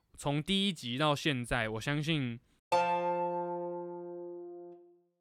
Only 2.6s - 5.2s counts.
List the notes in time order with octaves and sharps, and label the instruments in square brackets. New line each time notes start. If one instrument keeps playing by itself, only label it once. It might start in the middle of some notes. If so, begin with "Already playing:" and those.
[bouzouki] F3 G5 A5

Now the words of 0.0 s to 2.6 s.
从第一集到现在，我相信